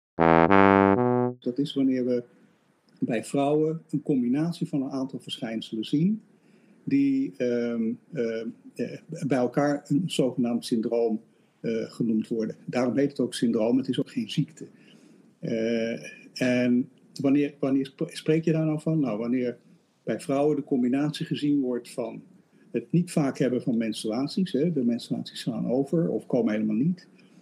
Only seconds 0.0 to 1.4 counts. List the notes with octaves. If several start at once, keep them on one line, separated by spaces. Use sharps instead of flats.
E2
G2
B2